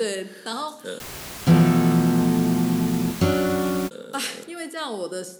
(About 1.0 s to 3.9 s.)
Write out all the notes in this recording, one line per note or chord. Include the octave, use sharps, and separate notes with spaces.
B2 E3 F3 A3 D#4 A4
F#3 C#4 D4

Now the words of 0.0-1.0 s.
对，然后